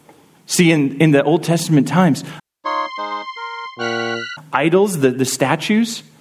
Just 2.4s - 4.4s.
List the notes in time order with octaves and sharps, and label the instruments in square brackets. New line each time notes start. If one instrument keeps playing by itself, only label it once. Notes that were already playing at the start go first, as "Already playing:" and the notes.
[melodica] D#4 F4 C#5 [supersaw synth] C6
[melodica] G#3 D#4 C5
A#4
[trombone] A#2 [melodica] F#5 G5 C#6 [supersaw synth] F6 F#6 B6